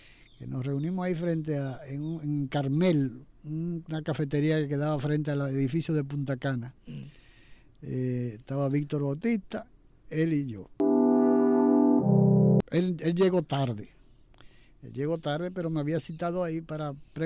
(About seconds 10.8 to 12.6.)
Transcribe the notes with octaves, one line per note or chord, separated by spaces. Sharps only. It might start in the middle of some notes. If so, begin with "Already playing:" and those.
Already playing: E3 B3 D4 G4
F2 C3 E3 G3